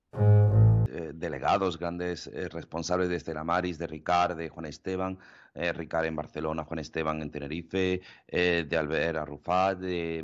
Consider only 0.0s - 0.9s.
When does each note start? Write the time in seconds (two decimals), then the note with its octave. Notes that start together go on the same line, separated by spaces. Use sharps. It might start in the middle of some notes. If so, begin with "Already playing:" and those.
0.13 G#2
0.49 A1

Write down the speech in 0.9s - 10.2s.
eh, delegados, grandes eh, responsables de Estela Maris, de Ricard, de Juan Esteban, eh, Ricard en Barcelona, Juan Esteban en Tenerife, de Albert Arrufat, de